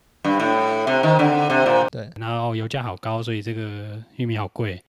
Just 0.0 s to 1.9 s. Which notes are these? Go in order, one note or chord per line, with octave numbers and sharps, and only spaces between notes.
G2
A2
C3
D#3
D3
C3
A#2